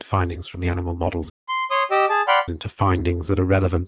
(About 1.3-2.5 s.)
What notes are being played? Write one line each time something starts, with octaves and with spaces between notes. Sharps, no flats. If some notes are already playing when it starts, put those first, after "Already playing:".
C6
C#5 C6 D#6
G4 D#5 D6 E6
G#4 A5
D5 F#5 G5 B5 C6 F6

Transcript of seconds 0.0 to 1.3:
findings from the animal models